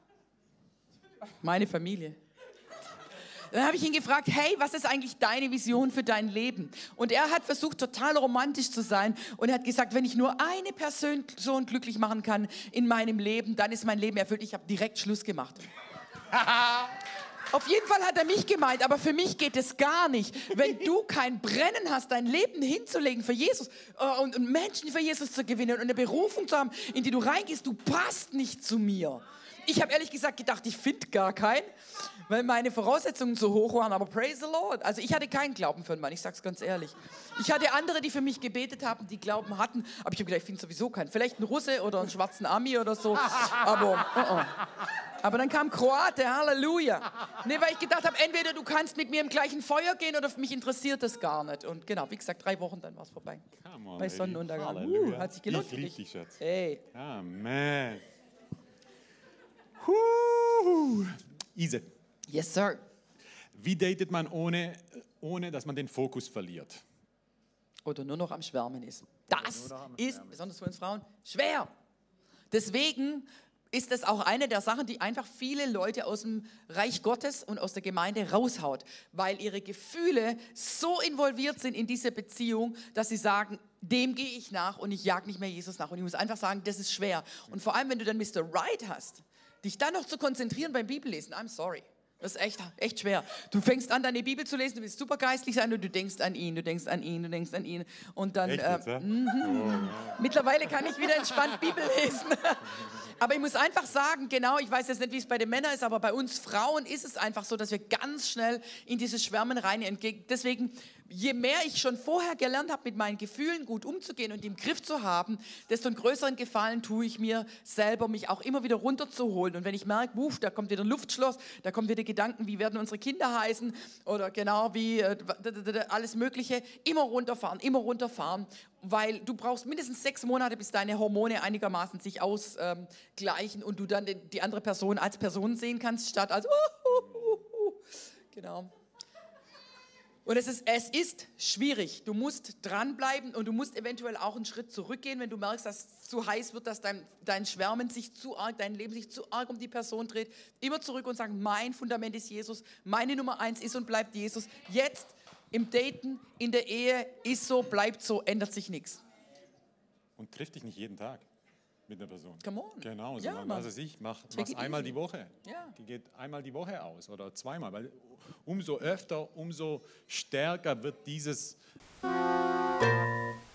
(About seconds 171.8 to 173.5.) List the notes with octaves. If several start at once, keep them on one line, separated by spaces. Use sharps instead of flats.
F3 C4 F#4
A#2 A#4 C5 B5 A6 A#6